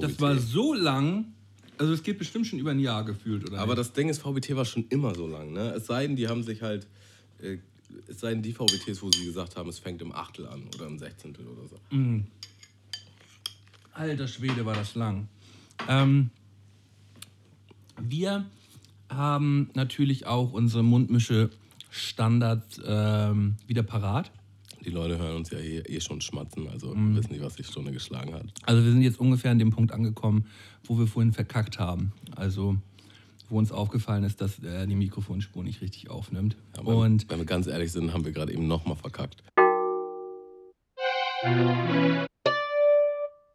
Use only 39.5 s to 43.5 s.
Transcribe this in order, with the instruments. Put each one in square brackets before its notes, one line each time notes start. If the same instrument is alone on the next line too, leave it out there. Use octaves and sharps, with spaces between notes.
[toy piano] D#4 F#4 A#4 G5 D6
[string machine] C5 F#5 G5
B2 F4
E3 C#4 B4
[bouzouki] D5